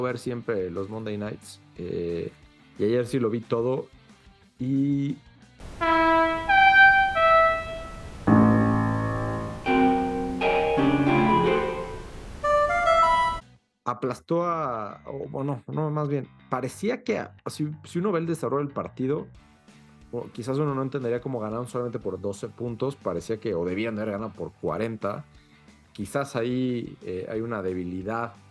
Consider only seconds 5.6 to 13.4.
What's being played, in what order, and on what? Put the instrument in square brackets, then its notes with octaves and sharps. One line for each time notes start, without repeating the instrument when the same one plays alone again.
[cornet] E4
G5
E5
[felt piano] A1
[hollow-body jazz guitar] B1 C#3 C4 F#4 A#4 G5
A#4 C#5 D#5 E5 G5 G#5
C#3 C#4 D4 G4
A2 C#3 D4 E4 F4 G5
F2 G#4 B5
F#4 G4 A4 B4 C5
[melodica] D5
F5
E5
B5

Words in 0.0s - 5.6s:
ver siempre los Monday Nights. Eh, y ayer sí lo vi todo. Y